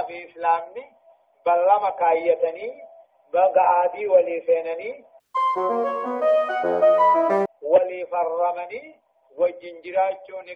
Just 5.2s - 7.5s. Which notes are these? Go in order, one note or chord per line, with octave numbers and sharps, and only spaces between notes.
C6
F#3
A#3
C#5
B3
D#5
F#5
F2
D#5
B5
E4
G3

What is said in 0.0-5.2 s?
أبي إسلامي بلما كايتني بقى عادي ولي فينني